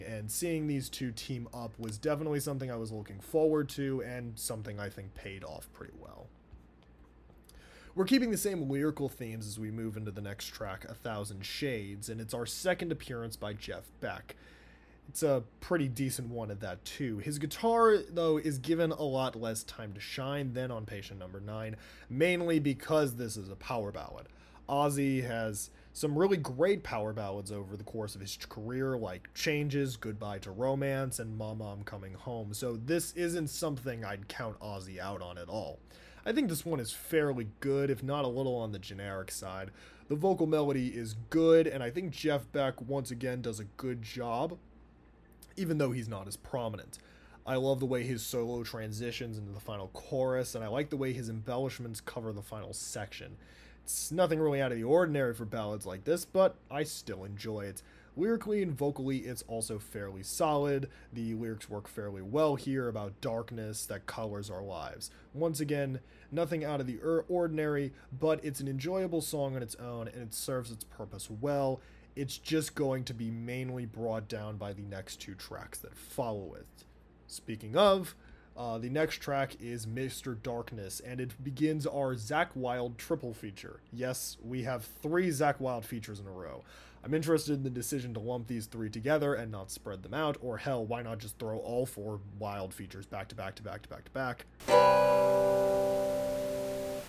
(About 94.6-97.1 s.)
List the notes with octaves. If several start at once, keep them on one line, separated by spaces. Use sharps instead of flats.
C3 G3 B4 G#5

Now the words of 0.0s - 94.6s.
And seeing these two team up was definitely something I was looking forward to and something I think paid off pretty well. We're keeping the same lyrical themes as we move into the next track, A Thousand Shades, and it's our second appearance by Jeff Beck. It's a pretty decent one at that, too. His guitar, though, is given a lot less time to shine than on Patient Number 9, mainly because this is a power ballad. Ozzy has some really great power ballads over the course of his career, like Changes, Goodbye to Romance, and Mama I'm Coming Home, so this isn't something I'd count Ozzy out on at all. I think this one is fairly good, if not a little on the generic side. The vocal melody is good, and I think Jeff Beck once again does a good job even though he's not as prominent. I love the way his solo transitions into the final chorus, and I like the way his embellishments cover the final section. It's nothing really out of the ordinary for ballads like this, but I still enjoy it. Lyrically and vocally, it's also fairly solid. The lyrics work fairly well here about darkness that colors our lives. Once again, nothing out of the ordinary, but it's an enjoyable song on its own and it serves its purpose well. It's just going to be mainly brought down by the next two tracks that follow it. Speaking of, uh, the next track is Mr. Darkness, and it begins our Zakk Wylde triple feature. Yes, we have three Zakk Wylde features in a row. I'm interested in the decision to lump these three together and not spread them out, or hell, why not just throw all four Wylde features back to back to back to back to back?